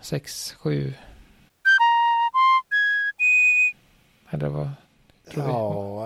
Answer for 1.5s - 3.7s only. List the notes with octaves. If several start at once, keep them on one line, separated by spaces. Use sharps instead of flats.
G6
A#5
C6
G#6
D#7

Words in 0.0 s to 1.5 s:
6, 7...